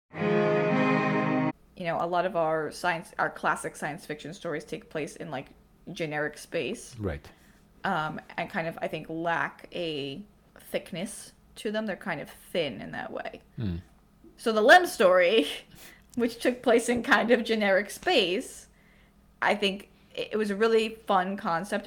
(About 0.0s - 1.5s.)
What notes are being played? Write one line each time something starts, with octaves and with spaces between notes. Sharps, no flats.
C3 D#3 F3 G#3
G#3 C4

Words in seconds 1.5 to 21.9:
You know, a lot of our science, our classic science fiction stories take place in like generic space, Right. Um, and kind of I think lack a thickness to them. They're kind of thin in that way. Hmm. So the Lem story, which took place in kind of generic space, I think it it was a really fun concept.